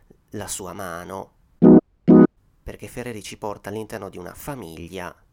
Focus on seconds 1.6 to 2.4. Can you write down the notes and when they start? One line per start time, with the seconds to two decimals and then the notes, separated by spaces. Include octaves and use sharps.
1.62 F3 G#3 B3 D#4 F#4
2.08 F3 G#3 B3 D#4 F#4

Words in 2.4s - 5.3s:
perché Ferreri ci porta all'interno di una famiglia